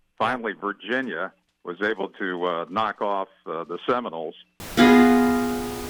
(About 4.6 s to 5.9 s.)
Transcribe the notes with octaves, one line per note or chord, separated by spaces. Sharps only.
B3 F4 G#4 D#5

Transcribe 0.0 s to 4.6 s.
Finally, Virginia was able to uh, knock off uh, the Seminoles.